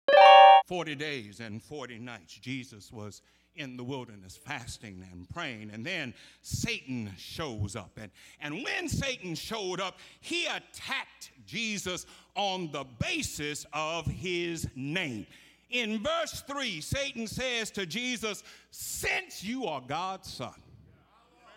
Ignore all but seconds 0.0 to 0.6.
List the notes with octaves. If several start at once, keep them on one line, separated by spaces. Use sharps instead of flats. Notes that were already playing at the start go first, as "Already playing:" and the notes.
C#5 D5 G5 A#5 C#6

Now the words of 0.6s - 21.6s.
40 days and 40 nights, Jesus was in the wilderness fasting and praying. And then Satan shows up. And, and when Satan showed up, he attacked Jesus on the basis of his name. In verse 3, Satan says to Jesus, Since you are God's son,